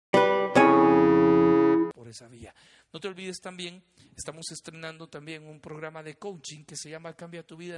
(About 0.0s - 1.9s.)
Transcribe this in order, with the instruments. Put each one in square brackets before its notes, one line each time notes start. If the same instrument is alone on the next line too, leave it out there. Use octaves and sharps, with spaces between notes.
[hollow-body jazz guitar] G3 B4
[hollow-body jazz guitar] F2 C#5 G#5 [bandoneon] C#3 [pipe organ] E4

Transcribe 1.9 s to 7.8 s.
por esa vía. No te olvides también, estamos estrenando también un programa de coaching que se llama Cambia tu vida